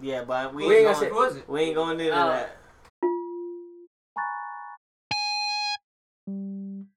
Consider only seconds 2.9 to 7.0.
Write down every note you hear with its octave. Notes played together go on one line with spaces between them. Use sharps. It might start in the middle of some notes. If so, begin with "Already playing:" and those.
F4
G#5 A#5 B5 C#6 F#6 A6
G#5
G3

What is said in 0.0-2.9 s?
Yeah, but we, We ain't ain't going, say- was it? we ain't going into Uh, that.